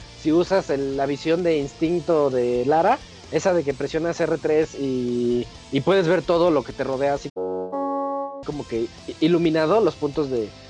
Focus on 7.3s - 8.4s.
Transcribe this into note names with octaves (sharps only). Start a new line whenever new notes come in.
F#2
C#4